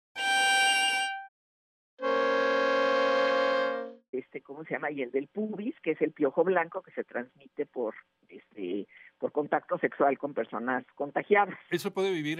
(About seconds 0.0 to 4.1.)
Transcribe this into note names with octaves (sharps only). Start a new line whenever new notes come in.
G5 F7
A#3 C#4 C5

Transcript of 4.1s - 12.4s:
este cómo se llama y el del pubis que es el piojo blanco que se transmite por este, por contacto sexual con personas contagiadas. ¿Eso puede vivir